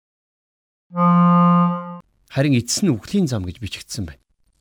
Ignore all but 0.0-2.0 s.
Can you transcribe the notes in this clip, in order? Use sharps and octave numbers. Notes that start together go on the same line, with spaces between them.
F3